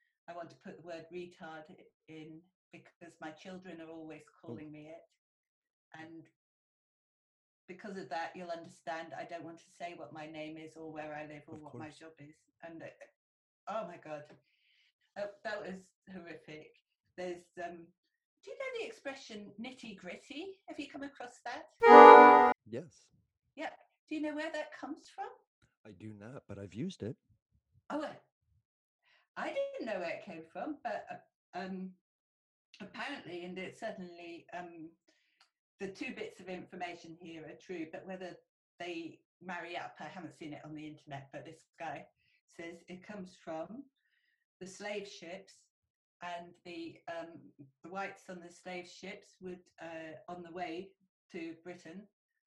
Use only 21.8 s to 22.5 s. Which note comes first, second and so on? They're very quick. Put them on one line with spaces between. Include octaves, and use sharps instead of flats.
A#4 G#4 B3 D4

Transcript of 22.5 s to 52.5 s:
Yes, Yeah. Do you know where that comes from? I do not, but I've used it. Oh, I didn't know where it came from, but uh, um, apparently, and it certainly, um, the two bits of information here are true, but whether they marry up, I haven't seen it on the internet, but this guy says it comes from the slave ships and the, um, the whites on the slave ships would, uh, on the way to Britain